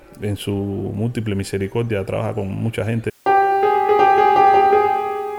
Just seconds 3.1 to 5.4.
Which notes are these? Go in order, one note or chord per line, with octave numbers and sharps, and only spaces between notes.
G4
G#4
G#4
G4
G#4
G4
G4
G#4